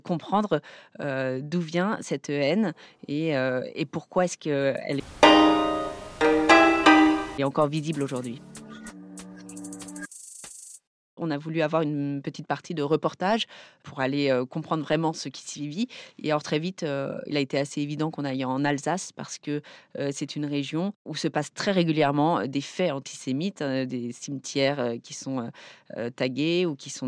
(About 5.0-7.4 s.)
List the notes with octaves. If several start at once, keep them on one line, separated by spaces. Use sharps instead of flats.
C#3 G3 G#3 D#4
D#3 G3
G#3 E4 G4 E5
D#4 G4 B5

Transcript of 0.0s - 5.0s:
comprendre euh, d'où vient cette haine et, euh, et pourquoi est-ce qu'elle